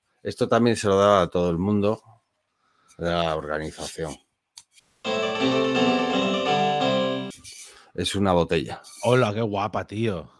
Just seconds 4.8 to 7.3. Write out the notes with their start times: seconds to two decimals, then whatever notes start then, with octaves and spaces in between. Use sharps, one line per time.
5.05 A2 A3 E4 C5
5.14 E5
5.23 D5
5.35 A4
5.40 C3 A3 C4 G4
5.52 A4
5.64 A4
5.75 E2 E3 C4 E4 A4
5.87 G4
5.99 A4
6.10 G2 G3 C4 C5
6.22 E5
6.34 D5
6.45 D3 G3 E4 A4
6.80 C3 G3 E4 C5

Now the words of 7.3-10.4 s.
Es una botella, Hola, qué guapa, tío.